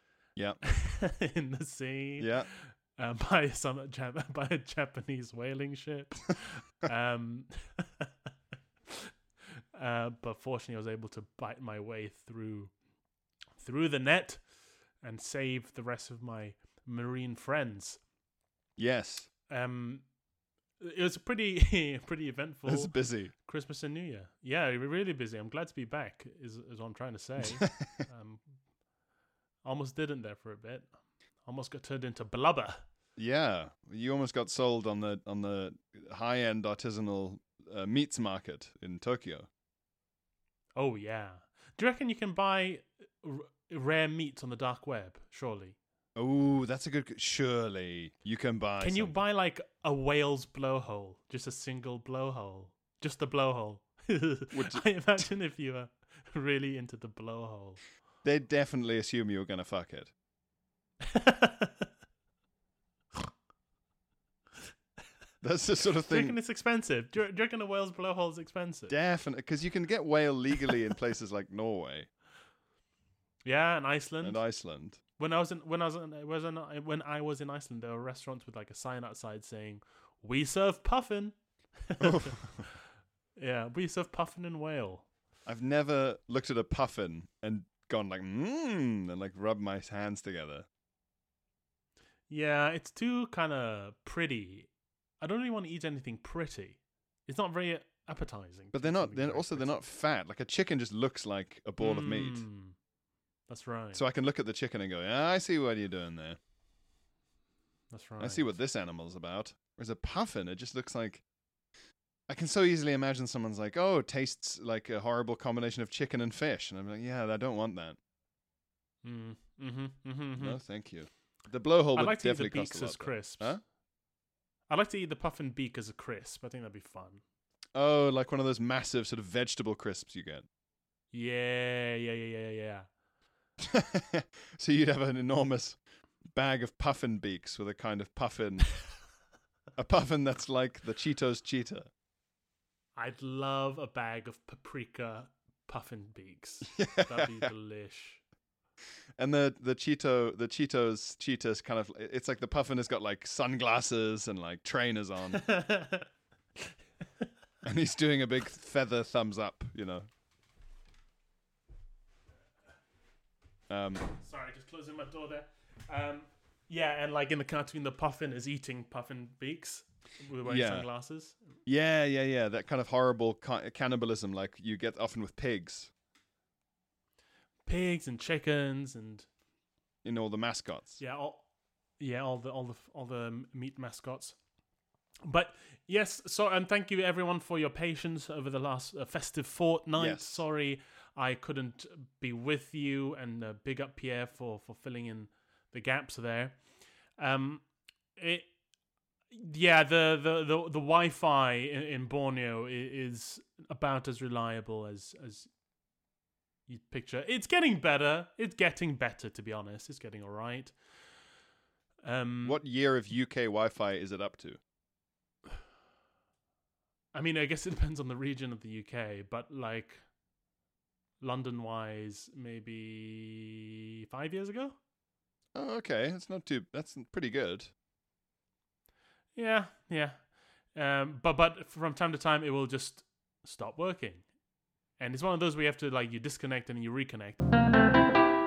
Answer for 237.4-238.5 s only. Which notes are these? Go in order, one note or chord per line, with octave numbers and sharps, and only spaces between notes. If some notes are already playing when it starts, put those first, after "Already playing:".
Already playing: D2 C3 F3
A#3
A3 C4
C4 E4
E4 G4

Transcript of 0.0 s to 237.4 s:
yeah. in the sea Yeah. Um, by some by a Japanese whaling ship. um, uh, but fortunately, I was able to bite my way through through the net and save the rest of my marine friends. Yes. Um, it was a pretty pretty eventful It's busy. Christmas and New Year. Yeah, really busy. I'm glad to be back. Is is what I'm trying to say. um, almost didn't there for a bit. Almost got turned into blubber. Yeah. You almost got sold on the on the high-end artisanal uh, meats market in Tokyo. Oh yeah. Do you reckon you can buy r- rare meat on the dark web? Surely. Oh, that's a good surely you can buy Can you buy like a whale's blowhole? Just a single blowhole. Just a blowhole. I imagine if you were really into the blowhole. they'd definitely assume you were going to fuck it. That's the sort of thing. Do you reckon it's expensive? Do you, do you reckon a whale's blowhole is expensive? Definitely, because you can get whale legally in places like Norway yeah, and Iceland. and Iceland. when I was in when I was in, was in, when I was in Iceland, there were restaurants with like a sign outside saying, "We serve puffin." yeah, we serve puffin and whale. I've never looked at a puffin and gone like mmm and like rubbed my hands together. Yeah, it's too kind of pretty. I don't really want to eat anything pretty. It's not very appetizing. But they're not. They're also they're not fat. Like a chicken just looks like a ball of meat. Mm, That's right. So I can look at the chicken and go, yeah, I see what you're doing there. That's right. I see what this animal's about. Whereas a puffin, it just looks like. I can so easily imagine someone's like, "Oh, it tastes like a horrible combination of chicken and fish," and I'm like, "Yeah, I don't want that. Mm, mm-hmm, mm-hmm, No, thank you." The blowhole I'd would like to eat the definitely cost beaks a lot. as crisps. Huh? I'd like to eat the puffin beak as a crisp. I think that'd be fun. Oh, like one of those massive sort of vegetable crisps you get. Yeah, yeah, yeah, yeah, yeah. so you'd have an enormous bag of puffin beaks with a kind of puffin, a puffin that's like the Cheetos cheetah. I'd love a bag of paprika puffin beaks. That'd be delish. And the the Cheeto the Cheetos cheetahs kind of it's like the puffin has got like sunglasses and like trainers on, and he's doing a big feather thumbs up, you know. Um, Sorry, just closing my door there. Um, yeah, and like in the cartoon, the puffin is eating puffin beaks with wearing Yeah. sunglasses. yeah, yeah, yeah. That kind of horrible ca- cannibalism, like you get often with pigs Pigs and chickens and in all the mascots. yeah, all yeah, all the all the all the meat mascots. But yes, so and thank you everyone for your patience over the last uh, festive fortnight. Yes. Sorry I couldn't be with you, and uh, big up Pierre for for filling in the gaps there. Um, it yeah, the the the, the Wi-Fi in, in Borneo is about as reliable as as you picture. It's getting better. It's getting better, to be honest. It's getting all right. Um, What year of UK Wi-Fi is it up to? I mean, I guess it depends on the region of the UK, but like London wise, maybe five years ago. Oh, okay. That's not too. That's pretty good. Yeah, yeah. Um, but but from time to time, it will just stop working, and it's one of those where you have to like you disconnect and you reconnect,